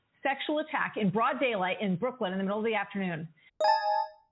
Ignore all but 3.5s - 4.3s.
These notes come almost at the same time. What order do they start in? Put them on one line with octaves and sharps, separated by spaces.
D#5 G#5 A5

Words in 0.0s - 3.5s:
sexual attack in broad daylight in Brooklyn in the middle of the afternoon.